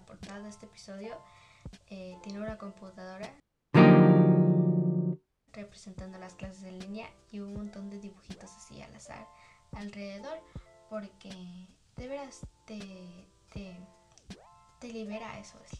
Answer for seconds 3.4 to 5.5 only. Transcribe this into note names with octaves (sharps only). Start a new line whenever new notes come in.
D3 F3 F#3 A#3 D#4 G4